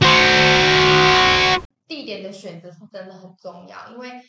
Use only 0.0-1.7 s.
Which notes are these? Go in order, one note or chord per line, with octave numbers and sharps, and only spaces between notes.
F#4 C5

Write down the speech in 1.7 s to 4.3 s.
地点的选择是真的很重要，因为